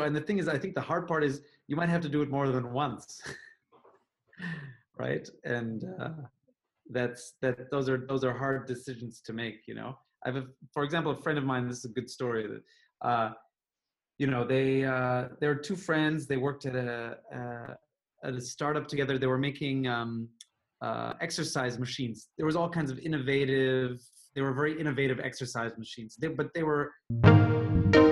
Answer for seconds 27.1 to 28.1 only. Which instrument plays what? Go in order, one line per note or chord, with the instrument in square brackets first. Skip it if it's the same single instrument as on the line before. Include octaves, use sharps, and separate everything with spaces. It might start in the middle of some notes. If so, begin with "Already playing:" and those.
Already playing: [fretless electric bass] A#2
[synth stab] G#2 D#3 A#3
[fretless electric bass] F2
G2
[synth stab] C4 D#4 A#4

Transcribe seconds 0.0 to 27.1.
And the thing is, I think the hard part is you might have to do it more than once, right? And uh, that's that. Those are those are hard decisions to make. You know, I have, a, for example, a friend of mine. This is a good story. That uh, you know, they uh, they were two friends. They worked at a, uh, at a startup together. They were making um, uh, exercise machines. There was all kinds of innovative. They were very innovative exercise machines. They, but they were